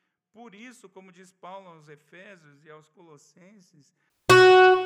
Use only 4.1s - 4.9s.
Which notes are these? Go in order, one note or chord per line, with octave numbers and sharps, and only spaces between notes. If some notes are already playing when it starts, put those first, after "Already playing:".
F#4